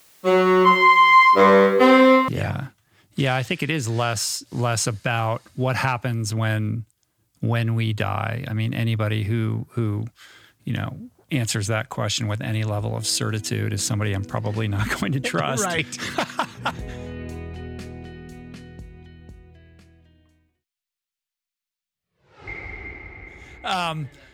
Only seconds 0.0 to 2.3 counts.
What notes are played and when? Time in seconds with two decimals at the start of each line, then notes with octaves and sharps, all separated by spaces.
0.24 F#3
0.65 C6
1.35 G2
1.80 C4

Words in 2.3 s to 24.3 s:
Yeah. Yeah, I think it is less less about what happens when when we die. I mean, anybody who who, you know, answers that question with any level of certitude is somebody I'm probably not going to trust. right. Um,